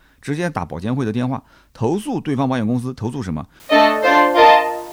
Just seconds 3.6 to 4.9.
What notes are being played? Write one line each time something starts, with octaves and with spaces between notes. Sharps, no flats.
A3 D4 A4 D#5
D4 F4 C5
F4 A#4 D#5 A5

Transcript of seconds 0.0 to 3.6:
直接打保监会的电话投诉对方保险公司，投诉什么？